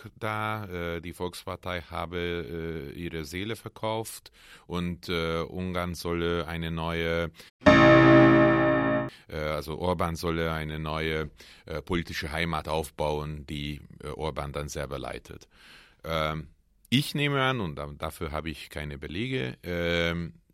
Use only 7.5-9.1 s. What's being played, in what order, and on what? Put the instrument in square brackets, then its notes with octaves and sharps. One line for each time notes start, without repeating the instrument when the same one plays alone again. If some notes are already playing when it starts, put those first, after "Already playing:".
[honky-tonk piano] A1 [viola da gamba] C3 E4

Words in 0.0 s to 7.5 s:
da, äh, die Volkspartei habe äh, ihre Seele verkauft und äh, Ungarn solle eine neue,